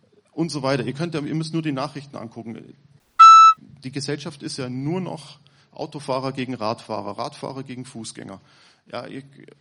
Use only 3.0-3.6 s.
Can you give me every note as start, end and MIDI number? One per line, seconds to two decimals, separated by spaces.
3.19 3.49 88